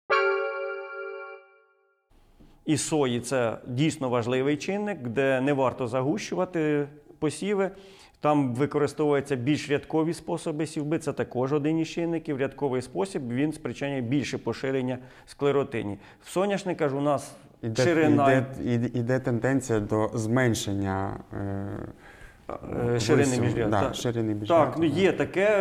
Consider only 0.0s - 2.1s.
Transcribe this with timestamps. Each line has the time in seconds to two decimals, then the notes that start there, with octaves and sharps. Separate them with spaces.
0.10 G4 A4 C#5 F6 D7